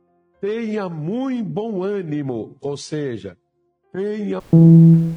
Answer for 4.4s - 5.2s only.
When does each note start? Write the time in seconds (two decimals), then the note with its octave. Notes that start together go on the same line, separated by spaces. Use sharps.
4.53 E3